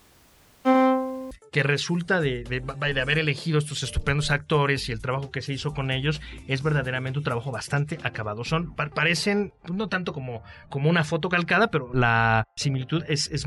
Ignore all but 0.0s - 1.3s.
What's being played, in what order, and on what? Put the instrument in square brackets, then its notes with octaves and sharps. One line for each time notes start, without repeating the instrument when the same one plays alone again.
[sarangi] C4